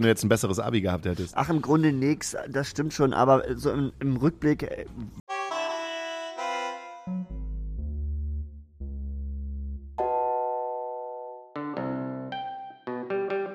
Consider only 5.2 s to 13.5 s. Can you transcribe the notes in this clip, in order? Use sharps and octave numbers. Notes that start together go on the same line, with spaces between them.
G4 C#5
D3 E4 E5
E4 F#4
C4 F4 B4
F#3
G#1
D2
C#2
F#4 B4 D#5 F#5 A5
D3
C2
G5
B2
G3
G3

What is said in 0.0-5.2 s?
wenn du jetzt ein besseres Abi gehabt hättest. Ach, im Grunde nix, das stimmt schon, aber so im, im Rückblick äh,